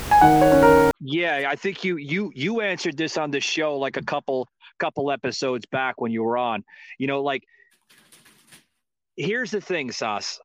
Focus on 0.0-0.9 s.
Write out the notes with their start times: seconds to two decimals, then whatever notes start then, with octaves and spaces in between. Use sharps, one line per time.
0.11 G#5
0.21 D#3 F#5
0.41 C#5
0.52 C#4
0.63 A#4